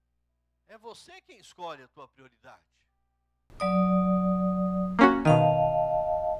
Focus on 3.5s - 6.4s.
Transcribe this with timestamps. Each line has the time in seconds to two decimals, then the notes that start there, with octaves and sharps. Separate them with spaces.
3.60 F#3 D5 D#6
4.99 A#3 C#4 F#4
5.25 B2 D#3 D#5 F5 A5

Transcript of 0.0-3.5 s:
É você quem escolhe a tua prioridade.